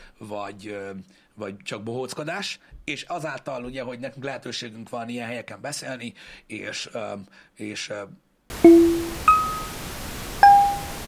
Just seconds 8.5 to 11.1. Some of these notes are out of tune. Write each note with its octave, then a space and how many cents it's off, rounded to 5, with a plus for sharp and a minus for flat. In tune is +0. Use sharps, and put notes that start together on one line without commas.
E4 +35
D#6 +25
G5 +45